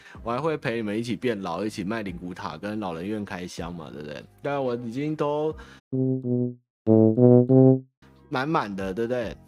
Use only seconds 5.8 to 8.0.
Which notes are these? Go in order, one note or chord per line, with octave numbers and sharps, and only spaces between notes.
C3
B2
A2
B2
C3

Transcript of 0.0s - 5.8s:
我还会陪你们一起变老，一起卖灵骨塔跟老人院开箱嘛，对不对？对，我已经都